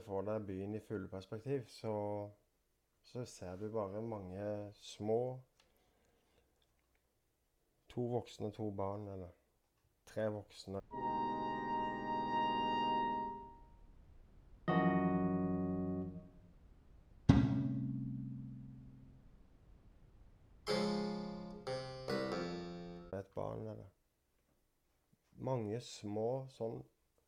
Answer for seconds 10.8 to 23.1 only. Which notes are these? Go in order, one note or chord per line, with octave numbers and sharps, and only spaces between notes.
D2 B2 G#3 D#4 G4 A#5
F#2 E3 F3 F#4 D#5
A2 C3 G3 C#4
C#3 F3 G#3 C6
C3
C2 B4
F2